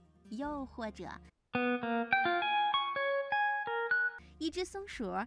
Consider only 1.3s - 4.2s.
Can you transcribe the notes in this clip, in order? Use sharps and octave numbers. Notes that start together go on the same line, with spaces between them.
B3
A#3
G5
F4
G#5
C#6
C#5
G#5
A#4
F#6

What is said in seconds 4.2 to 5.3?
一只松鼠